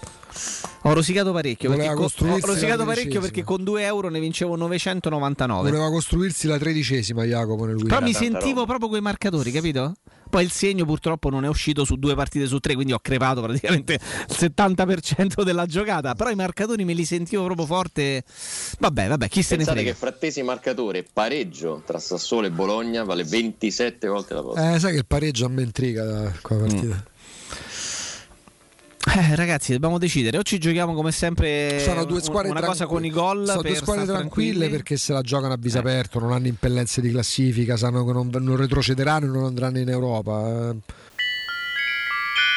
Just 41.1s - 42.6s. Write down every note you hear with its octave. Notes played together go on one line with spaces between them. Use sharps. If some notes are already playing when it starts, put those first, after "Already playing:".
A6 B6 F#7
F6
G#6 C7 C#7
C7 D7
D6 B6
F#6 A6 C7 D7 D#7 G7